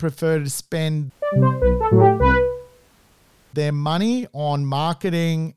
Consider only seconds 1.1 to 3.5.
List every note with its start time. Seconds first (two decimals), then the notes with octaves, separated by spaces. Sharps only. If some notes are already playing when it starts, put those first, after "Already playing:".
1.22 D5
1.32 C3 G3
1.42 C5
1.62 B1 B4
1.80 A4
1.91 A2 F#3 A3
2.01 G4
2.20 C2 B4